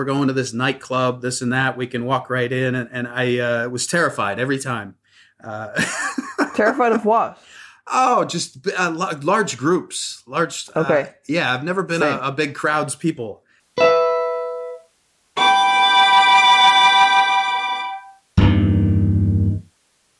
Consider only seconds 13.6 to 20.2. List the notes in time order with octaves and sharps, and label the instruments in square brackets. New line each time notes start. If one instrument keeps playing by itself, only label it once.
[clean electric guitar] B4 E5
[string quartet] G5 B5 D6
[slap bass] E2 G2 A#2 D#3